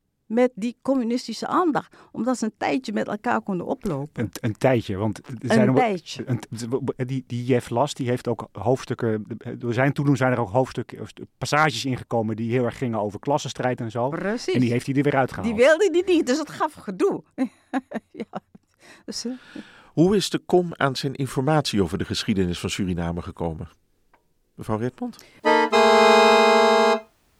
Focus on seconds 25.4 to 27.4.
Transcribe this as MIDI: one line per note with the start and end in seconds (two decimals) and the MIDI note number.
25.45 25.64 58
25.45 25.64 63
25.45 25.64 69
25.45 25.64 75
25.45 25.64 83
25.72 26.93 57
25.72 26.93 58
25.72 26.93 68
25.72 26.93 84
25.72 26.93 87
25.72 26.93 88